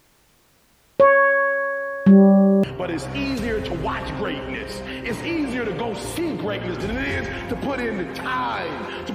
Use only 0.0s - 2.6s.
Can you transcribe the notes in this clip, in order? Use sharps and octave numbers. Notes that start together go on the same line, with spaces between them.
C#5
G3